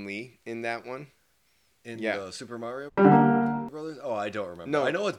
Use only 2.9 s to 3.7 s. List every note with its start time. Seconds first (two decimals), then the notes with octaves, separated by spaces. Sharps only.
2.97 G3
3.04 D3
3.11 A#3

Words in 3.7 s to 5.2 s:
Brothers? Oh, I don't remember. No. I know it's